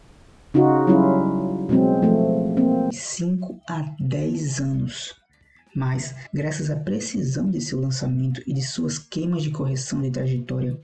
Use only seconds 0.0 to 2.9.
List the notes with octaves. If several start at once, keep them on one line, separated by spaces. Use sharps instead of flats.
C#3 D#4 F4 F#4
F#3 G3 C#4 E4 F4
B2 F#3 G#3 C4
F3 A3
A#3 C4